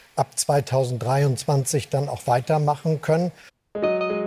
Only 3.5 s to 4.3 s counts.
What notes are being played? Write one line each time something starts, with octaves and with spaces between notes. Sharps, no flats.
G#3
F#3 D#5
D#5
G#3